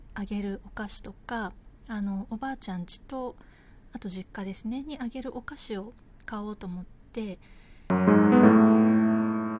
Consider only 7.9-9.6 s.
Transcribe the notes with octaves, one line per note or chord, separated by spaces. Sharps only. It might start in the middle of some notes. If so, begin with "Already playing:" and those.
Already playing: F#2 F#3
G#2 G#3
B3
A2 A3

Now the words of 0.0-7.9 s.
あげるお菓子とかあのおばあちゃんちとあと実家ですねにあげるお菓子を買おうと思って